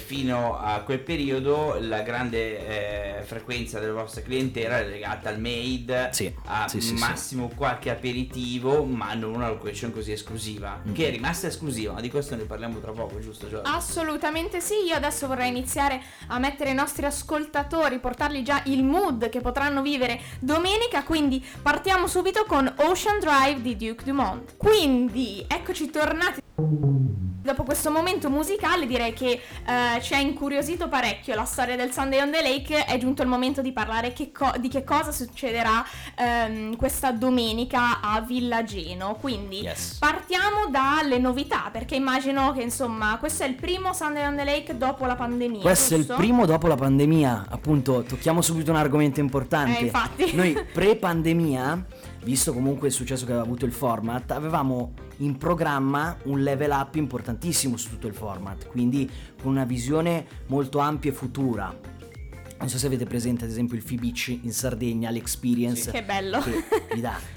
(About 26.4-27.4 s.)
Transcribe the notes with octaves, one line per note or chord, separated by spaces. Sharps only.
D#3
D3
C#3
C3
G2
F#2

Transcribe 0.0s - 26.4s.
fino a quel periodo la grande eh, frequenza della vostra clientela era legata al made, sì, a sì, sì, massimo qualche aperitivo, ma non una location così esclusiva, mm-hmm. che è rimasta esclusiva, ma di questo ne parliamo tra poco, giusto Giorgio? Assolutamente sì, io adesso vorrei iniziare a mettere i nostri ascoltatori, portarli già il mood che potranno vivere domenica, quindi partiamo subito con Ocean Drive di Duke Dumont. Quindi, eccoci tornati